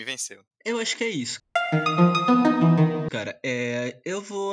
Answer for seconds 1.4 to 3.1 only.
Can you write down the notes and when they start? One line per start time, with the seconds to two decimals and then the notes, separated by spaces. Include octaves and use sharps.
1.55 F5
1.72 D#3
1.86 D#6
1.98 F3
2.15 D#6
2.28 B3
2.45 D#4
2.61 E3
2.78 D#3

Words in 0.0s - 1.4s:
venceu. Eu acho que é isso,